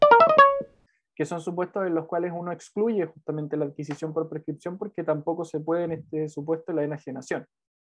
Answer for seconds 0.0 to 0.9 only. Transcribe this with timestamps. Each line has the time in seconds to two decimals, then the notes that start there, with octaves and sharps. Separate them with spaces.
0.02 D5
0.11 A#4
0.20 E5
0.29 D#5
0.38 C#5